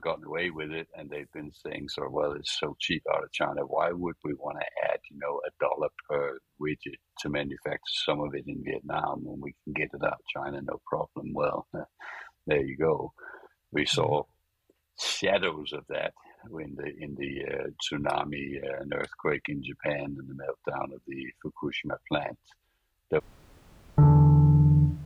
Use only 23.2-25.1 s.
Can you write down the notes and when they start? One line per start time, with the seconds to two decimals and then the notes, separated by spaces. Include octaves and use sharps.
23.98 E2 D3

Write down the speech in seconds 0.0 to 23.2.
have gotten away with it and they've been saying sort of, well, it's so cheap out of China. Why would we want to add, you know, a dollar per widget to manufacture some of it in Vietnam when we can get it out of China, no problem? Well, there you go. We saw shadows of that in the in the uh, tsunami uh, and earthquake in Japan and the meltdown of the Fukushima plant. There